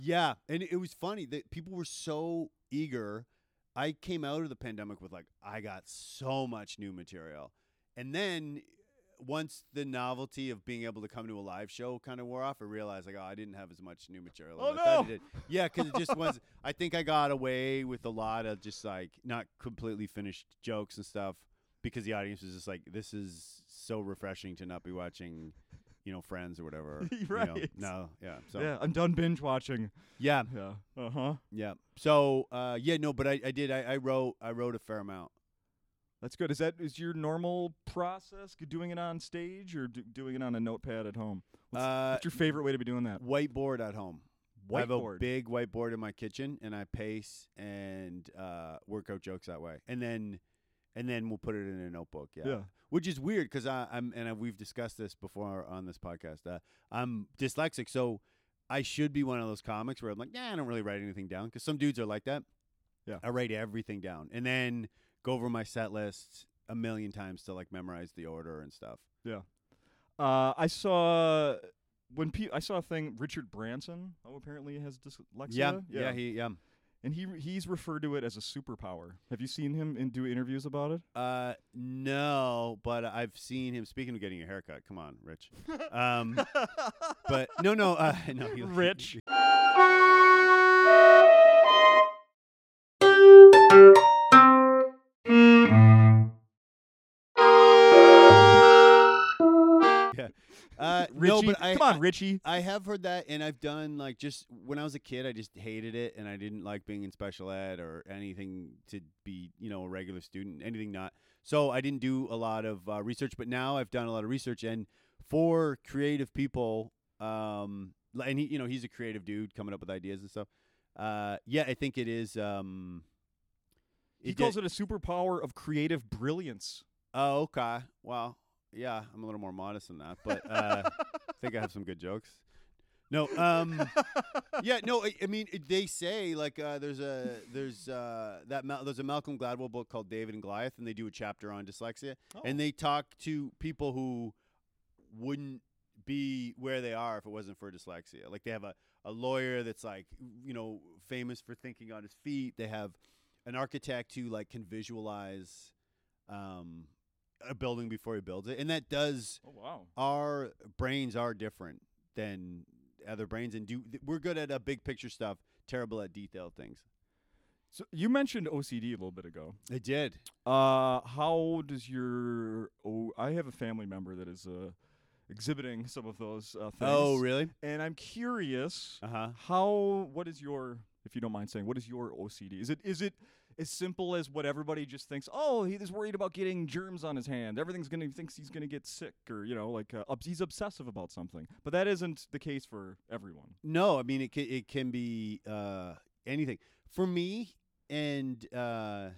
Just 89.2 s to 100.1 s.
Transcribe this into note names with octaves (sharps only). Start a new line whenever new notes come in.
G5 F6
F#4 C#6
D#5 E5
D#5 C6
G4
A5
G3
A#5
C4
A#3
A2
A#3 G4 A#4 C6 D#6
F4 C#5 D#5
G#2
E6 F#6
E4
A#3 G4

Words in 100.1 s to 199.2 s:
yeah. Uh, Richie, no, but I, come on, Richie. I have heard that, and I've done like just when I was a kid, I just hated it, and I didn't like being in special ed or anything to be, you know, a regular student, anything not. So I didn't do a lot of uh, research, but now I've done a lot of research, and for creative people, um, and he, you know, he's a creative dude coming up with ideas and stuff. Uh, yeah, I think it is. Um, He calls it a superpower of creative brilliance. Oh, okay. Well, yeah, I'm a little more modest than that, but uh, I think I have some good jokes. No, um, yeah, no. I, I mean, they say like uh, there's a there's uh, that Mal- there's a Malcolm Gladwell book called David and Goliath, and they do a chapter on dyslexia, Oh. and they talk to people who wouldn't be where they are if it wasn't for dyslexia. Like they have a, a lawyer that's like you know famous for thinking on his feet. They have an architect who like can visualize um, a building before he builds it, and that does Oh wow. our brains are different than other brains, and do we're good at uh, big picture stuff, terrible at detailed things. So you mentioned OCD a little bit ago. I did. Uh, how does your? Oh, I have a family member that is uh, exhibiting some of those uh, things. Oh, really? And I'm curious, Uh huh. how? What is your? If you don't mind saying, what is your OCD? Is it is it as simple as what everybody just thinks? Oh, he is worried about getting germs on his hand. Everything's gonna he thinks he's gonna get sick, or you know, like uh, he's obsessive about something. But that isn't the case for everyone. No, I mean it. Can, it can be uh, anything for me, and uh,